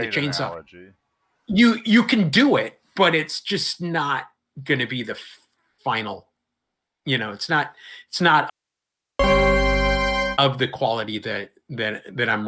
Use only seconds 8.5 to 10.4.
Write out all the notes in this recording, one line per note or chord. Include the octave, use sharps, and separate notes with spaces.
G1 G3 C4 C#5 G5 C6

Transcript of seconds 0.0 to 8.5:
a chainsaw. Analogy. You you can do it, but it's just not going to be the final. You know, it's not it's not